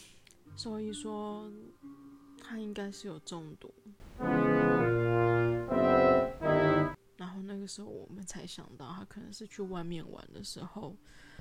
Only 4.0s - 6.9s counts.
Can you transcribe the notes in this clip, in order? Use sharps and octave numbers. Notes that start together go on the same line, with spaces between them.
C#3 E3 F3 G#3 B3
A#2 F4
F#1 B3 C4 E5
G1 D#3 D#4 E4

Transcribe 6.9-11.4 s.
然后那个时候我们才想到，他可能是去外面玩的时候